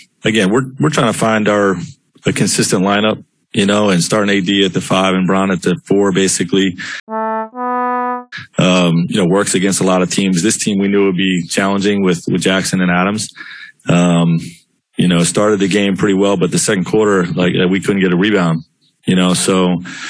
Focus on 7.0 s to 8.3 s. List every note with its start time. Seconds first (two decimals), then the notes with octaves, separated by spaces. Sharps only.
7.10 A3
7.55 B3